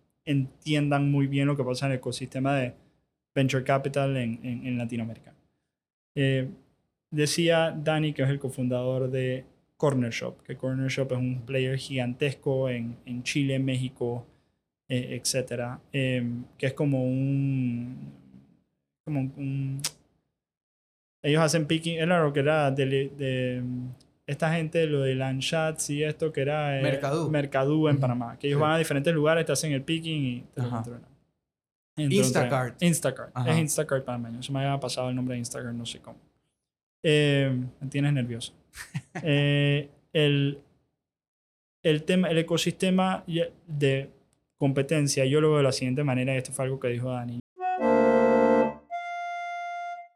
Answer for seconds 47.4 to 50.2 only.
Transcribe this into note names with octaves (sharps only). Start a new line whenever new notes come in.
F#4
D2 A#3 D4 C5 E5
F5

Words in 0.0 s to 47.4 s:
entiendan muy bien lo que pasa en el ecosistema de Venture Capital en, en- Latinoamérica. Eh, decía Dani, que es el cofundador de Corner Shop, que Corner Shop es un player gigantesco en, en Chile, México, eh, etcétera, eh, que es como un, como un- ellos hacen picking, era lo que era de, de- esta gente, lo de Lanchats y esto que era eh, Mercadú. Mercadú en. Panamá, que ellos Sí. van a diferentes lugares, te hacen el picking y te lo Ajá. controlan. Entonces, Instacart. Instacart. Ajá. Es Instacart panameño. Se me había pasado el nombre de Instacart, no sé cómo. Eh, me tienes nervioso. Eh, el, el, tema, el ecosistema de competencia, yo lo veo de la siguiente manera, y esto fue algo que dijo Dani.